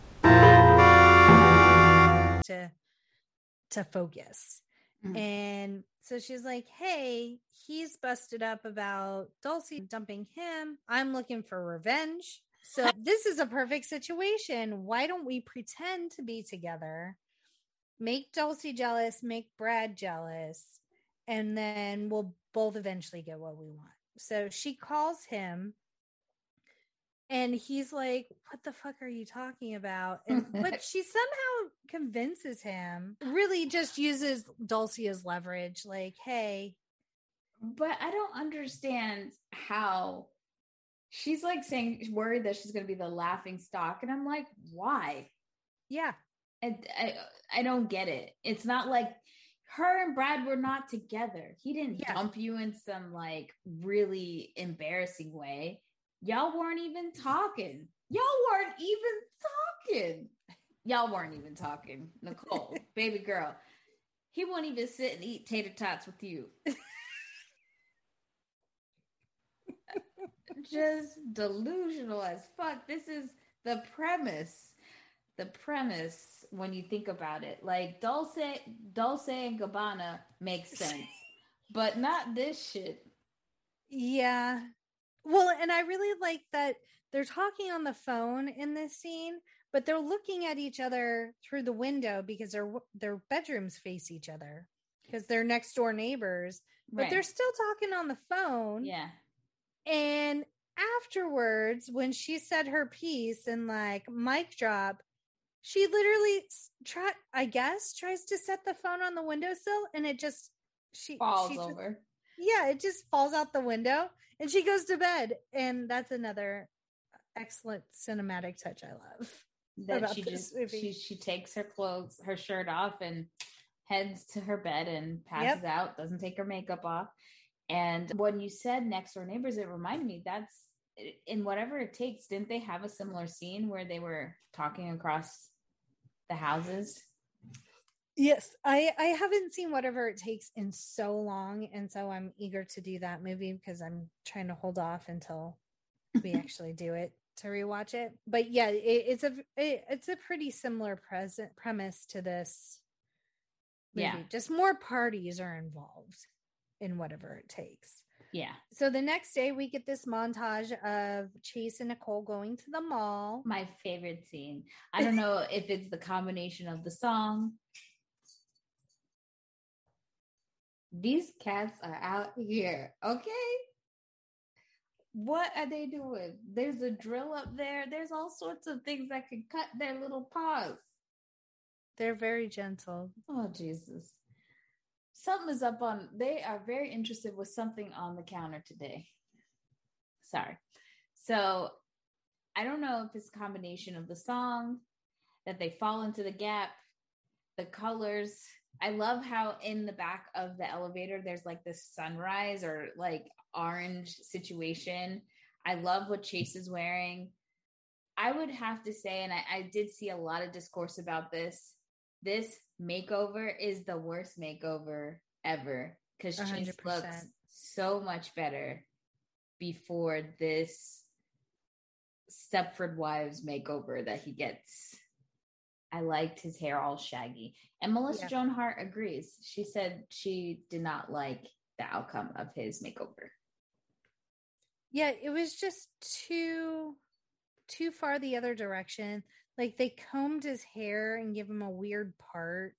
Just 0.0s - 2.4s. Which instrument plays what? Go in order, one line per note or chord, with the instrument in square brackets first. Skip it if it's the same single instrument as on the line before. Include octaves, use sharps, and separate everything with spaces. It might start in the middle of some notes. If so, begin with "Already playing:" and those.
[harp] F2 A#2 [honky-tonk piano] E4 [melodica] C5 A5 A#5
[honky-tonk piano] G#4 [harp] B5 G6 A#6
[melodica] F#4 D5 F5
[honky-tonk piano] E2